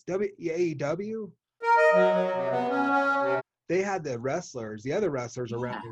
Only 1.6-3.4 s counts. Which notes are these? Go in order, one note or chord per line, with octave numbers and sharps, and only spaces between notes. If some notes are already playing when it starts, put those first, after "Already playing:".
A#4
D#5
F#3
F#3
C3
B3
C#4
C#4
C3